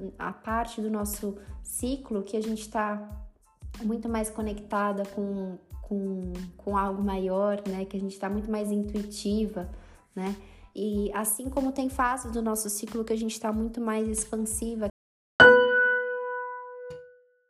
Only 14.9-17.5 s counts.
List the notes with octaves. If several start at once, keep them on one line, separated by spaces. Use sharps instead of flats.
B4 F#6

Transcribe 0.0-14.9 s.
a parte do nosso ciclo que a gente está muito mais conectada com, com, com algo maior, né? Que a gente está muito mais intuitiva, né? E assim como tem fases do nosso ciclo que a gente está muito mais expansiva,